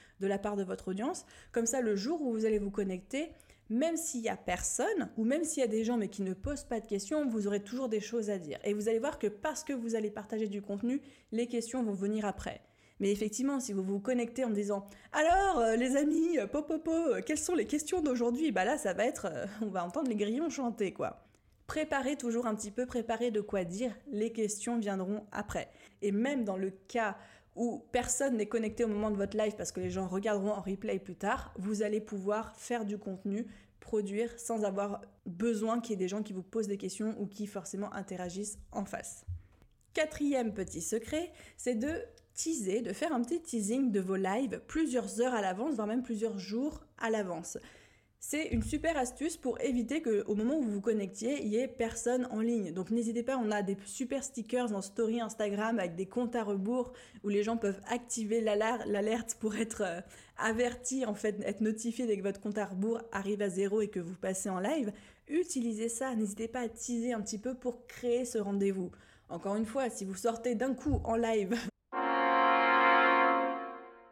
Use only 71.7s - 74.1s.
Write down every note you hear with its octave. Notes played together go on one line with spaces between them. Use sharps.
A#3 C4 C#4 F4 F#4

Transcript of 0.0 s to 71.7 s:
de la part de votre audience. Comme ça, le jour où vous allez vous connecter, même s'il y a personne, ou même s'il y a des gens mais qui ne posent pas de questions, vous aurez toujours des choses à dire. Et vous allez voir que parce que vous allez partager du contenu, les questions vont venir après. Mais effectivement, si vous vous connectez en disant Alors, euh, les amis, euh, popopo, euh, quelles sont les questions d'aujourd'hui? Bah là, ça va être. on va entendre les grillons chanter, quoi. Préparez toujours un petit peu, préparez de quoi dire, les questions viendront après. Et même dans le cas où personne n'est connecté au moment de votre live parce que les gens regarderont en replay plus tard, vous allez pouvoir faire du contenu, produire sans avoir besoin qu'il y ait des gens qui vous posent des questions ou qui forcément interagissent en face. Quatrième petit secret, c'est de teaser, de faire un petit teasing de vos lives plusieurs heures à l'avance, voire même plusieurs jours à l'avance. C'est une super astuce pour éviter qu'au moment où vous vous connectiez, il y ait personne en ligne. Donc n'hésitez pas, on a des super stickers en story Instagram avec des comptes à rebours où les gens peuvent activer l'alerte pour être euh, avertis, en fait, être notifiés dès que votre compte à rebours arrive à zéro et que vous passez en live. Utilisez ça, n'hésitez pas à teaser un petit peu pour créer ce rendez-vous. Encore une fois, si vous sortez d'un coup en live